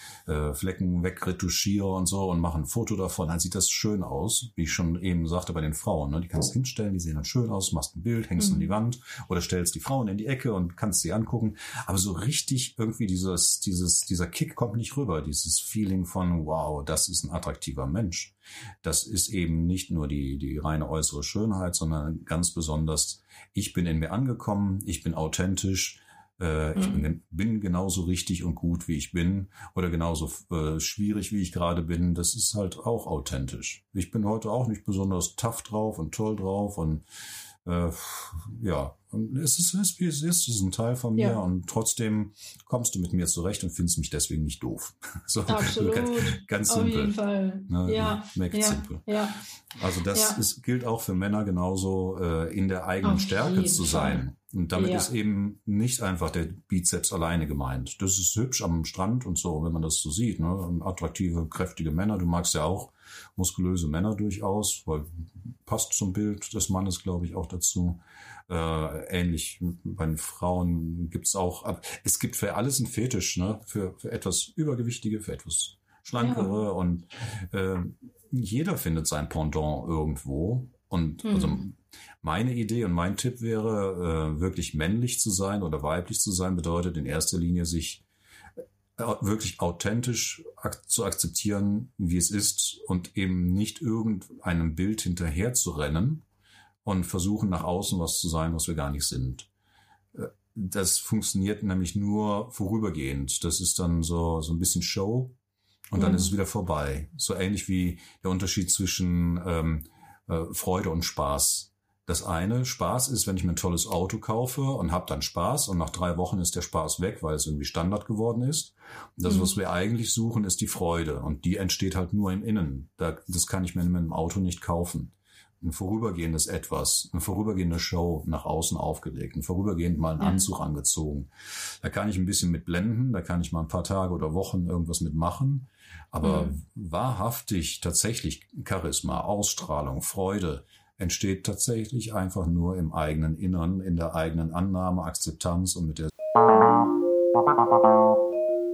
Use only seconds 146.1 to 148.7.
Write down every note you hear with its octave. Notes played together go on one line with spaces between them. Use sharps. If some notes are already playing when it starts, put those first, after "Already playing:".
D#5
A#2 A4
A2 G3
A#2
D4
F4
C5
F4
A#2 D#5
D3
F4
A#2
C5
A#2
A2 F4
C5
F4
D#5
F4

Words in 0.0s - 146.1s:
äh, Flecken wegretuschiere und so und mache ein Foto davon, dann sieht das schön aus, wie ich schon eben sagte bei den Frauen. Ne? Die kannst du hinstellen, die sehen dann schön aus, machst ein Bild, hängst mhm. an die Wand oder stellst die Frauen in die Ecke und kannst sie angucken. Aber so richtig irgendwie dieses, dieses, dieser Kick kommt nicht rüber, dieses Feeling von, wow, das ist ein attraktiver Mensch. Das ist eben nicht nur die, die reine äußere Schönheit, sondern ganz besonders, ich bin in mir angekommen, ich bin authentisch, äh, ich mhm. bin, bin, genauso richtig und gut, wie ich bin, oder genauso äh, schwierig, wie ich gerade bin. Das ist halt auch authentisch. Ich bin heute auch nicht besonders tough drauf und toll drauf und äh, ja, und es ist, es ist, wie es ist, es ist ein Teil von mir ja. und trotzdem kommst du mit mir zurecht und findest mich deswegen nicht doof. so, Absolut. Ganz, ganz simpel. Auf jeden Fall. Ne? Ja. Make ja. simple. Ja. Also das ja. ist, gilt auch für Männer genauso, äh, in der eigenen Auf Stärke zu sein. Fall. Und damit ja. ist eben nicht einfach der Bizeps alleine gemeint. Das ist hübsch am Strand und so, wenn man das so sieht. Ne? Attraktive, kräftige Männer. Du magst ja auch muskulöse Männer durchaus, weil passt zum Bild des Mannes, glaube ich, auch dazu. Äh, ähnlich bei den Frauen gibt's auch, es gibt für alles ein Fetisch, ne? Für, für etwas Übergewichtige, für etwas Schlankere ja. und äh, jeder findet sein Pendant irgendwo. Und mhm. also meine Idee und mein Tipp wäre, äh, wirklich männlich zu sein oder weiblich zu sein, bedeutet in erster Linie sich wirklich authentisch ak zu akzeptieren, wie es ist und eben nicht irgendeinem Bild hinterher zu rennen und versuchen nach außen was zu sein, was wir gar nicht sind. Äh, das funktioniert nämlich nur vorübergehend. Das ist dann so, so ein bisschen Show und dann mhm. ist es wieder vorbei. So ähnlich wie der Unterschied zwischen ähm, äh, Freude und Spaß. Das eine, Spaß ist, wenn ich mir ein tolles Auto kaufe und habe dann Spaß und nach drei Wochen ist der Spaß weg, weil es irgendwie Standard geworden ist. Das, mhm. was wir eigentlich suchen, ist die Freude und die entsteht halt nur im Innen. das kann ich mir mit einem Auto nicht kaufen. Ein vorübergehendes Etwas, eine vorübergehende Show nach außen aufgelegt, ein vorübergehend mal einen ja. Anzug angezogen. Da kann ich ein bisschen mit blenden, da kann ich mal ein paar Tage oder Wochen irgendwas mitmachen. Aber mhm. wahrhaftig tatsächlich Charisma, Ausstrahlung, Freude, entsteht tatsächlich einfach nur im eigenen Innern, in der eigenen Annahme, Akzeptanz und mit der